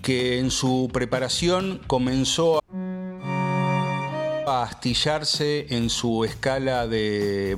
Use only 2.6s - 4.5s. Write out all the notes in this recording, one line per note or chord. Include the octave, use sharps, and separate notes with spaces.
F#3
C#3 F#3 A#5 D6
D#4 D#5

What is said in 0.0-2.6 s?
que en su preparación comenzó